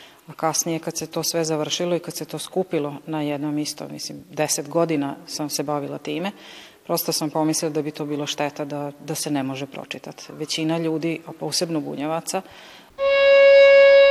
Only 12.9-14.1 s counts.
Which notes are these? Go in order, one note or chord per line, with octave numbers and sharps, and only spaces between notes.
C#5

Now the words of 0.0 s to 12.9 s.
A kasnije kad se to sve završilo i kad se to skupilo na jednom isto, mislim, deset godina sam se bavila time, prosto sam pomislila da bi to bilo šteta da, da se ne može pročitati. Većina ljudi, a posebno bunjevaca,